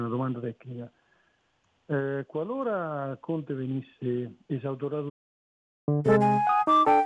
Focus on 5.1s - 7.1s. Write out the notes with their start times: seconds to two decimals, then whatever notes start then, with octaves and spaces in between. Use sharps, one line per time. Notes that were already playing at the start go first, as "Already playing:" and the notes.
5.88 D3
6.06 C3 G#3 A4
6.21 G#5
6.47 F#5 D#6
6.67 D#4 D6
6.86 D4 A4 G5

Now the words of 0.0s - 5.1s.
una domanda tecnica. Eh, qualora Conte venisse esautorato